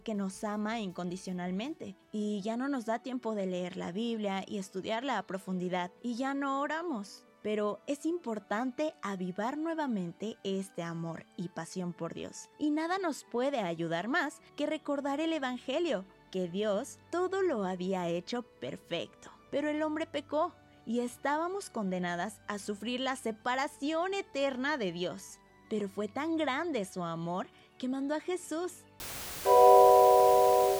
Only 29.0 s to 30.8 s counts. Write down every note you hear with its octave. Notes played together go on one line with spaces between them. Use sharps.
G4 B4 C#5 D#5 F#5 B5